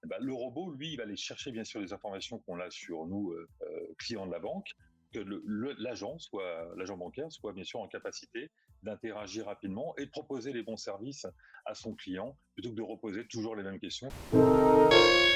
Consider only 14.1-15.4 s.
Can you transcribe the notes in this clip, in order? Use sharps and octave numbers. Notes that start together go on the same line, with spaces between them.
C3 D#3 C4 D#4 A4 A#4
F4 C5 C#5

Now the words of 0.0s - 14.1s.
Eh ben, le robot, lui, va aller chercher bien sûr les informations qu'on a sur nous, clients de la banque, que l'agent, soit l'agent bancaire, soit bien sûr en capacité d'interagir rapidement et de proposer les bons services à son client plutôt que de reposer toujours les mêmes questions.